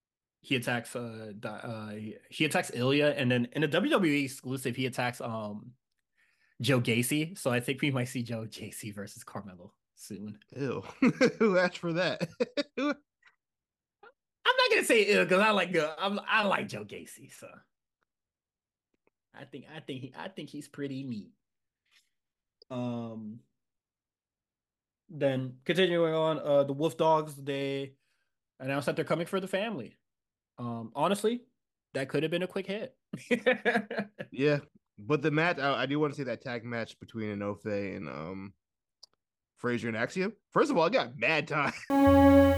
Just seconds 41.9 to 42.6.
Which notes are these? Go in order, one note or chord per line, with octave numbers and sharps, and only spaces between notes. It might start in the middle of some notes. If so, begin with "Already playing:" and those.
Already playing: C#4
F2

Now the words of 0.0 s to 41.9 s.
he attacks uh, uh he attacks Ilya, and then in the WWE exclusive, he attacks um Joe Gacy. So I think we might see Joe Gacy versus Carmelo soon. Ew, who asked for that? I'm not gonna say ill because I like uh, I'm, I like Joe Gacy, so I think I think he I think he's pretty neat. Um then continuing on, uh the Wolf Dogs, they announced that they're coming for the family. Um honestly, that could have been a quick hit. yeah. But the match, I, I do want to see that tag match between Enofe and um Frazer and Axiom. First of all, I got mad time.